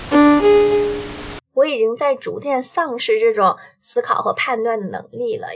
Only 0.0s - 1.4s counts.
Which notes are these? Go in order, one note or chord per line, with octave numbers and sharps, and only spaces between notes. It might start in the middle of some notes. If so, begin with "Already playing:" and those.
D4
G#4